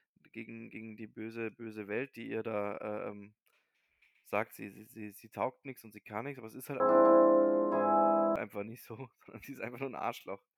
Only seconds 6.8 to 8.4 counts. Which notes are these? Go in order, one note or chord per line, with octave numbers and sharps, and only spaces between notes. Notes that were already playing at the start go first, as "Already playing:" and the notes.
Already playing: G#2 F3 C4 E4 G#4
D4
D4 F4
G#2 E3 E4 G#4